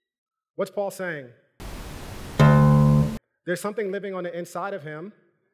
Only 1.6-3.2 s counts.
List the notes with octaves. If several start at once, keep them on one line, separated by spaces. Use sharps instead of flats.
D2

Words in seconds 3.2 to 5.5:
There's something living on the inside of him